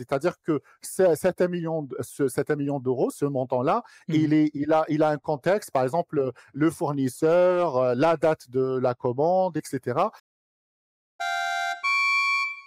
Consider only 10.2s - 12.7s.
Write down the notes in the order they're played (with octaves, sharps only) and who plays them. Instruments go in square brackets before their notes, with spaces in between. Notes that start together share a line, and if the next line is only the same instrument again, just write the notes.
[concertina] F5 G5
[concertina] C#6 [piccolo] D7